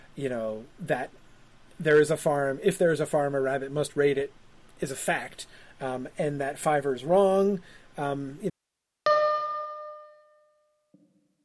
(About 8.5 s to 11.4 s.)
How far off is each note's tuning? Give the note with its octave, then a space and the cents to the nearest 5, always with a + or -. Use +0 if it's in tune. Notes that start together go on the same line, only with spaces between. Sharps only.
D5 +45